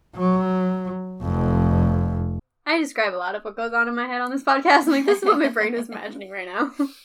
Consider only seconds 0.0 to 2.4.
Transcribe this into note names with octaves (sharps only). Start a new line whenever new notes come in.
F#3
F1 F2